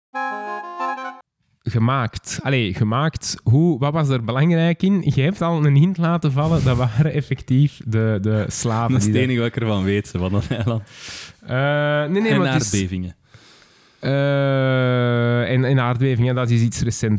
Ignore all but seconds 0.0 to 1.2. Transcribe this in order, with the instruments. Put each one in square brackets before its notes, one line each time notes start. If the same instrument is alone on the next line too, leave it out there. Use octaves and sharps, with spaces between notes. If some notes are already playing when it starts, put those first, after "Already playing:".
[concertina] C4 G#5
G#3
F4
F4
C4 A5
G#5
C4 G5
F#5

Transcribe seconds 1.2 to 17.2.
gemaakt? Allee, gemaakt. Hoe, wat was er belangrijk in? Je hebt al een hint laten vallen. Dat waren effectief de, de slaven. Dat is die het dat- enige wat ik ervan weet, van dat eiland. Eh, nee, nee, en maar aardbevingen. eh, en, en aardbeving, ja, dat is iets recent.